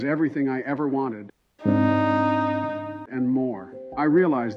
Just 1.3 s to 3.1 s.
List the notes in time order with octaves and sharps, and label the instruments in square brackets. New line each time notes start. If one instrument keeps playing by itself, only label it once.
[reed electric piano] G#2 C4 D4 [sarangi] D#4